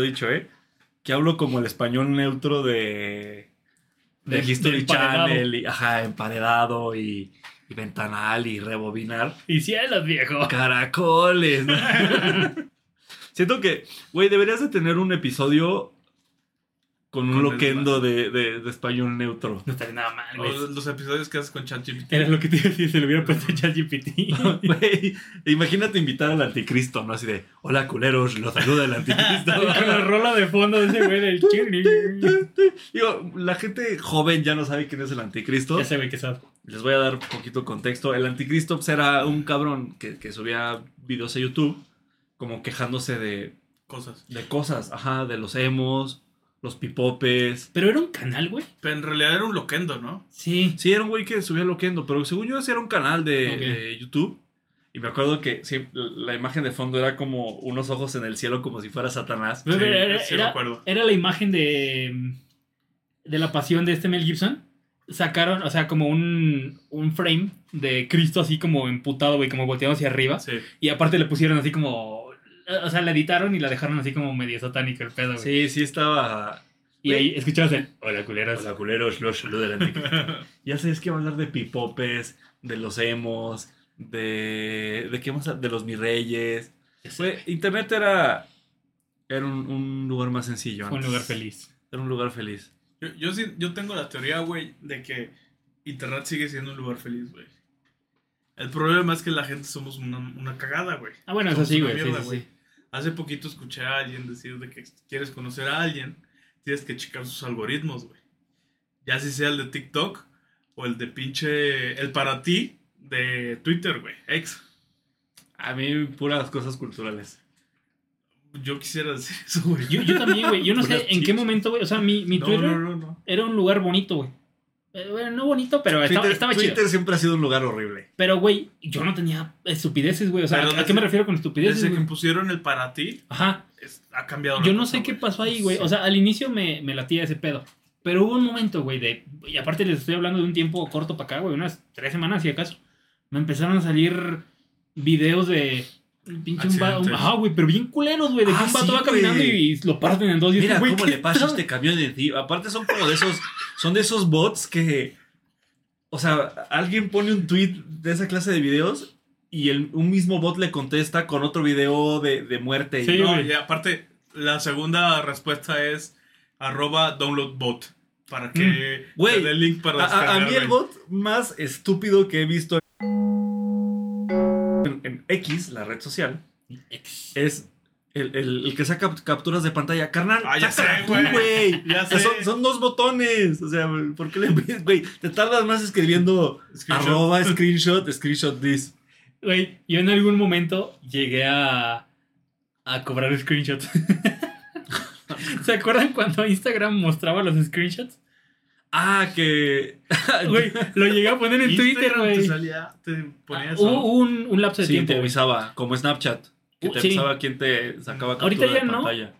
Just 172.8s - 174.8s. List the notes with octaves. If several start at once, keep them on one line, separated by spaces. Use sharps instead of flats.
G#3 B4
G#3 F#4 C#5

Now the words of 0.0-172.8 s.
ha dicho, ¿eh? Que hablo como el español neutro de. De De- History de. Channel. Y, ajá, emparedado y, y ventanal y rebobinar. Y cielos, viejo. Caracoles. ¿no? Siento que, güey, deberías de tener un episodio con un Con loquendo de, de- de español neutro. No estaría nada mal, güey. Los episodios que haces con ChatGPT. Era lo que te iba a decir, se lo hubiera puesto ChatGPT. Güey, imagínate invitar al anticristo, ¿no? Así de, hola culeros, los saluda el anticristo. Con la rola de fondo de ese güey del chirri. Digo, la gente joven ya no sabe quién es el anticristo. Ese güey que sabe. Les voy a dar un poquito de contexto. El anticristo pues, era un cabrón que, que subía videos a YouTube como quejándose de, Cosas. de cosas, ajá, de los emos, los pipopes. Pero era un canal, güey. Pero en realidad era un loquendo, ¿no? Sí. Sí, era un güey que subía loquendo, pero según yo ese era un canal de, YouTube. Y me acuerdo que sí, la imagen de fondo era como unos ojos en el cielo como si fuera Satanás. Sí, era, sí me era- acuerdo. era la imagen de. de la pasión de este Mel Gibson. Sacaron, o sea, como un, un frame de Cristo así como emputado, güey, como volteado hacia arriba. Sí. Y aparte le pusieron así como. O sea, la editaron y la dejaron así como medio satánico el pedo, güey. Sí, sí estaba... y ahí escuchabas el. Hola, culeros. Hola culeros, los saluda anticristo. ya sabes que va a hablar de pipopes, de los emos, de... ¿De qué más? De los mi reyes. Güey, internet era... Era un, un lugar más sencillo. Fue un antes. lugar feliz. Era un lugar feliz. Yo, yo, sí, yo tengo la teoría, güey, de que Internet sigue siendo un lugar feliz, güey. El problema es que la gente somos una, una cagada, güey. Ah, bueno, eso Somos sí, güey. Sí, güey. sí. Hace poquito escuché a alguien decir de que quieres conocer a alguien, tienes que checar sus algoritmos, güey. Ya si sea el de TikTok o el de pinche... El para ti de Twitter, güey. Ex. A mí puras cosas culturales. Yo quisiera decir eso, güey. Yo, yo también, güey. Yo no sé en qué momento, güey. O sea, mi, mi no, Twitter no, no, no. era un lugar bonito, güey. Eh, bueno, no bonito, pero estaba, Twitter, estaba Twitter chido. siempre ha sido un lugar horrible. Pero, güey, yo no tenía estupideces, güey. O sea, ¿a, qué me refiero con estupideces, Desde que güey? pusieron el para ti, Ajá. es- ha cambiado Yo no cosa, sé qué pasó ahí, güey. O sea, al inicio me, me latía ese pedo. Pero hubo un momento, güey, de. Y aparte les estoy hablando de un tiempo corto para acá, güey, unas tres semanas, si acaso. Me empezaron a salir videos de. Pinche un un- Accidentes. Ajá, güey, pero bien culeros, güey. De que Ah, un vato sí, va caminando y lo parten en dos. Y Mira cómo ¿qué le pasa este camión de encima. Aparte son como de esos, son de esos bots que, o sea, alguien pone un tweet de esa clase de videos y el, un mismo bot le contesta con otro video de, de muerte. y- No, y aparte, la segunda respuesta es arroba downloadbot. Para que Mm. Te dé el link para a, a- mí el bot más estúpido que he visto